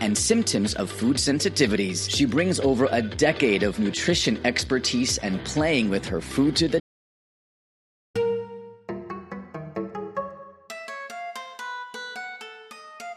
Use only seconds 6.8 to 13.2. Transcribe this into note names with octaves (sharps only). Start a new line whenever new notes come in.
A#4
A#2
F#4
B3
D#3
A2
G#4
C#5
E5
C#5
F5
C5
B4
B4
F#5
A4
D#5
F5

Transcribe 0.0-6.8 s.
and symptoms of food sensitivities. She brings over a decade of nutrition expertise and playing with her food to the